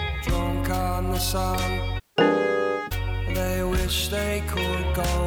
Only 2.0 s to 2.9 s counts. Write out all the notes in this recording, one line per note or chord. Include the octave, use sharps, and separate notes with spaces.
G2 F3 G#3 C4 D4 G#4 A#4